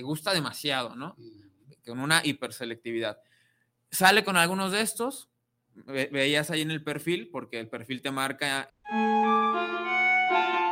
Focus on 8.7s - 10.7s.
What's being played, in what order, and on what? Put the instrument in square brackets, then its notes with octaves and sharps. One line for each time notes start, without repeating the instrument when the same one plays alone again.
[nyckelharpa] A3 G#5
D6
F4
F#5
F4 A5